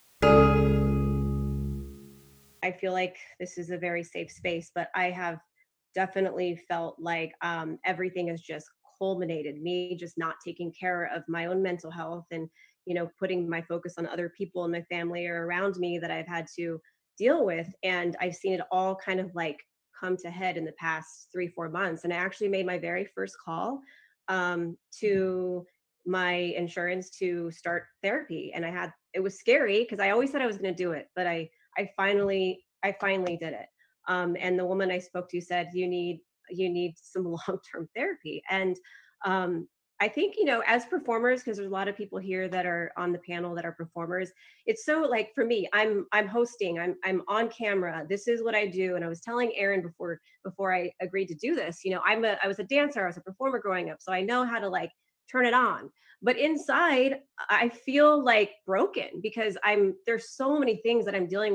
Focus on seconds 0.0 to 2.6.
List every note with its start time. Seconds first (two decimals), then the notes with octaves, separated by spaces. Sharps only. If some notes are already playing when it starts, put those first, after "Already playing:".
0.22 C#2 G#4 A4 D5